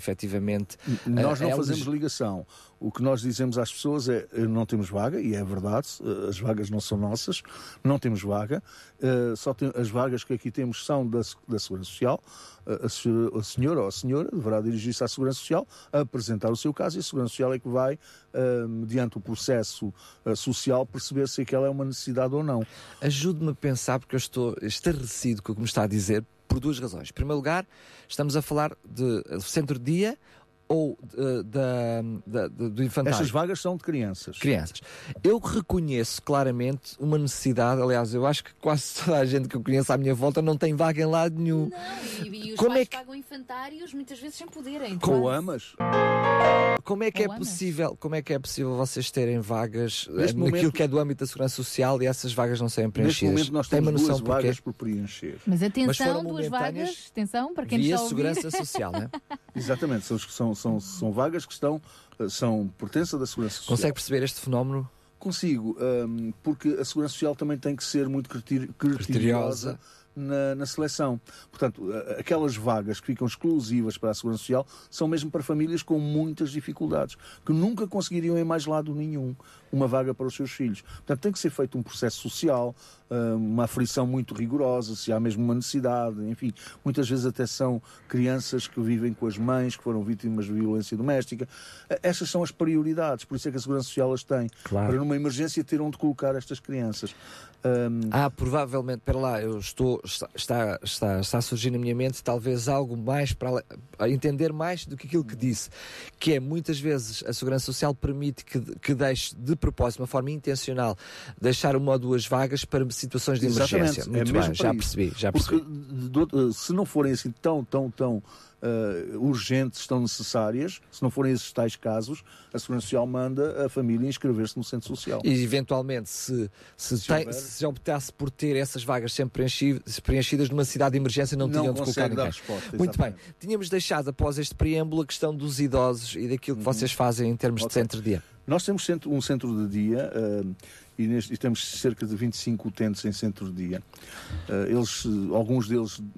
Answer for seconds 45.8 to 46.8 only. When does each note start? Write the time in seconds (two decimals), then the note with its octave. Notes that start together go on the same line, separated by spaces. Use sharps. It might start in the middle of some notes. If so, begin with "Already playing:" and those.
Already playing: A#2 F3
45.93 G#4 C5
46.23 A#4 C#5
46.40 F5
46.44 C5 D#5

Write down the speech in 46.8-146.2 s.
Como é que é Ou amas. possível, como é que é possível vocês terem vagas eh, Neste naquilo momento- que é do âmbito da segurança social e essas vagas não serem Neste preenchidas? momento nós Tem uma temos noção duas vagas por preencher. Mas atenção, foram duas vagas, atenção, para quem está a ouvir. segurança social, né? Exatamente, são, são, são, são vagas que estão, eh, são pertença da Segurança Social. Consegue perceber este fenómeno? Consigo, hum, porque a Segurança Social também tem que ser muito criteri- Criteriosa. Na, na seleção. Portanto, aquelas vagas que ficam exclusivas para a Segurança Social são mesmo para famílias com muitas dificuldades, que nunca conseguiriam em mais lado nenhum uma vaga para os seus filhos. Portanto, tem que ser feito um processo social, hum, uma aflição muito rigorosa, se há mesmo uma necessidade, enfim. Muitas vezes até são crianças que vivem com as mães, que foram vítimas de violência doméstica. Eh, Estas são as prioridades, por isso é que a Segurança Social as tem. Claro. Para numa emergência ter onde colocar estas crianças. Hum, Ah, provavelmente, para lá, eu estou, está, está, está, a surgir na minha mente talvez algo mais para entender mais do que aquilo que disse, que é muitas vezes a Segurança Social permite que, que deixe de propósito, de uma forma intencional, deixar uma ou duas vagas para situações de Exatamente, emergência. é Muito mesmo bem, já isso. percebi, já Porque, percebi. se não forem assim tão, tão, tão eh, urgentes, tão necessárias, se não forem esses tais casos, a Segurança Social manda a família inscrever-se no Centro Social. E eventualmente, se, se, Se tem, houver. se optasse por ter essas vagas sempre preenchi- preenchidas numa cidade de emergência, não, Não tinham de colocar ninguém. resposta, Muito bem. Tínhamos deixado após este preâmbulo a questão dos idosos e daquilo que vocês fazem em termos de Uhum. Ok. centro-dia. Nós temos centro- um centro de dia eh, e, neste- e temos cerca de 25 utentes em centro de dia. Eh, eles, alguns deles